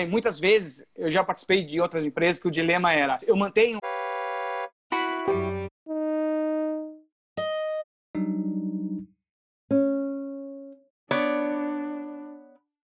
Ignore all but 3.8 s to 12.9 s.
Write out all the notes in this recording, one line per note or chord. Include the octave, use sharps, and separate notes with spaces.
G4 B4 C#5 F5
E4 F#4 B5 F#6
F#2 G3 G4
D#4
D#5
F#3 G3 D4 D#4
C#4
B3 D4 C#5 D5